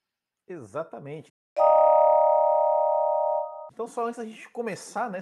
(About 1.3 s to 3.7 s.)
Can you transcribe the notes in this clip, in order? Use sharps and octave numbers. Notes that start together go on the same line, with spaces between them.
D5 D#5 F5 G5 A#5 D#6